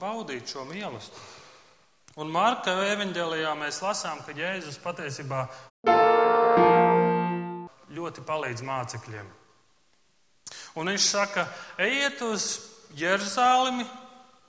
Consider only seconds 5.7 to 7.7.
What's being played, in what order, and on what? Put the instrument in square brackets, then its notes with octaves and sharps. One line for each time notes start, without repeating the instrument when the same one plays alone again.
[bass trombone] A#3 [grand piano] F4 A4
[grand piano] F3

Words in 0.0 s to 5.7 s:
baudīt šo mīlestību. Un Marka evanģēlijā mēs lasām, ka Jēzus patiesībā